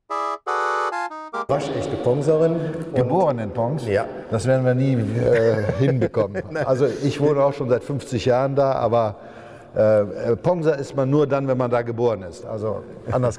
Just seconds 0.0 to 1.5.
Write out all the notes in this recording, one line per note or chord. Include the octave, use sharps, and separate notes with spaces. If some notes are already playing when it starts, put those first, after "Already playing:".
E4 G#4 D5 E5
F#4 G#4 A4 B4 D5 F#5
F4 F5 G#5 A5
D#4
G#3 A#3 G4 A#4 D6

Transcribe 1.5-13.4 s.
waschechte Pongserin. Geboren in Pongs? Ja. Das werden wir nie äh, hinbekommen. Also ich wohne auch schon seit 50 Jahren da, aber äh, äh, Pongser ist man nur dann, wenn man da geboren ist. Also anders